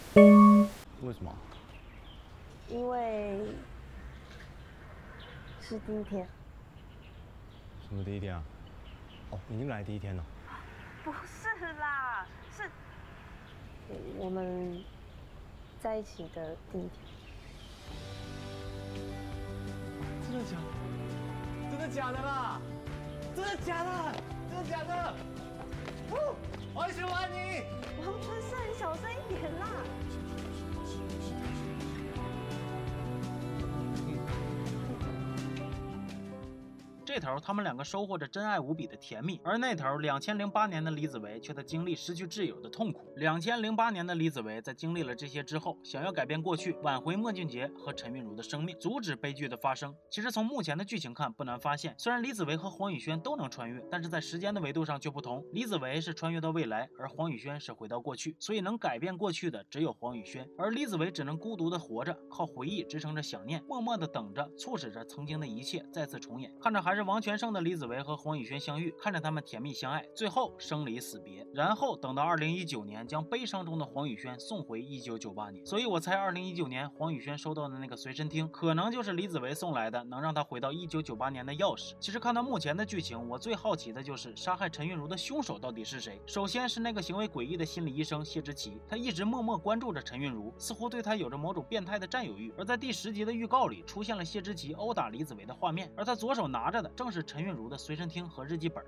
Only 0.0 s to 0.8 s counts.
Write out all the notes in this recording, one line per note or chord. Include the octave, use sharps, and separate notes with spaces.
G#3 D5 C#6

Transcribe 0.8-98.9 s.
为什么？因为是第一天，什么第一天啊？哦，你们来第一天呢。不是啦，是我们在一起的第一天。真的假的？真的假的啦？真的假的？真的假的？哦，我喜欢你。王春盛，你小声一点啦！这头他们两个收获着真爱无比的甜蜜，而那头两千零八年的李子维却在经历失去挚友的痛苦。两千零八年的李子维在经历了这些之后，想要改变过去，挽回莫俊杰和陈韵如的生命，阻止悲剧的发生。其实从目前的剧情看，不难发现，虽然李子维和黄宇轩都能穿越，但是在时间的维度上却不同。李子维是穿越到未来，而黄宇轩是回到过去，所以能改变过去的只有黄宇轩，而李子维只能孤独的活着，靠回忆支撑着想念，默默的等着，促使着曾经的一切再次重演。看着还是王全胜的李子维和黄宇轩相遇，看着他们甜蜜相爱，最后生离死别，然后等到二零一九年，将悲伤中的黄宇轩送回一九九八年。所以我猜，二零一九年黄宇轩收到的那个随身听，可能就是李子维送来的，能让他回到一九九八年的钥匙。其实看到目前的剧情，我最好奇的就是杀害陈韵如的凶手到底是谁。首先是那个行为诡异的心理医生谢之奇，他一直默默关注着陈韵如，似乎对她有着某种变态的占有欲。而在第十集的预告里，出现了谢之奇殴打李子维的画面，而他左手拿着的正是陈韵如的随身听和日记本。